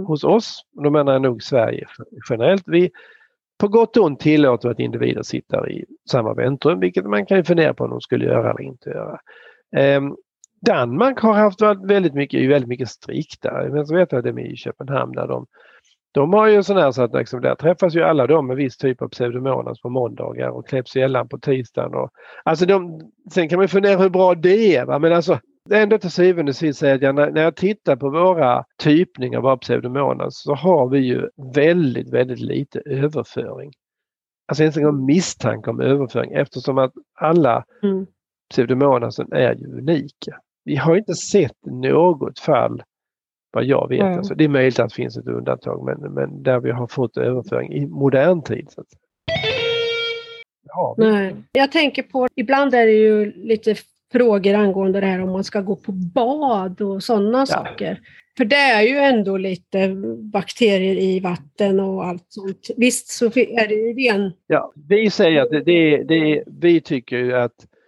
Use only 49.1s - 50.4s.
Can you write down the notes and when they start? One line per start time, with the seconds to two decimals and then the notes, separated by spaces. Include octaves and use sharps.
49.29 E5
49.36 F#5
49.44 A4
49.51 C5
49.58 A#4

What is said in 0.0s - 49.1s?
hos oss, då menar jag nog Sverige generellt. Vi, på gott och ont tillåter att individer sitter i samma väntrum, vilket man kan fundera på om de skulle göra eller inte göra. Um, Danmark har haft väldigt mycket, väldigt mycket striktare. Men så vet jag att det är i Köpenhamn där de, de har ju sån här så att liksom, där träffas ju alla de med viss typ av pseudomonas på måndagar och Klebsiellan på tisdagen. Och, alltså de, sen kan man fundera hur bra det är. Va? Men alltså ändå till syvende och sist säga att jag, när jag tittar på våra typningar av pseudomonas så har vi ju väldigt, väldigt lite överföring. Alltså ens en gång misstanke om överföring eftersom att alla mm. pseudomonasen är ju unika. Vi har inte sett något fall vad jag vet. Mm. Alltså, det är möjligt att det finns ett undantag men, men där vi har fått överföring i modern tid. Så att,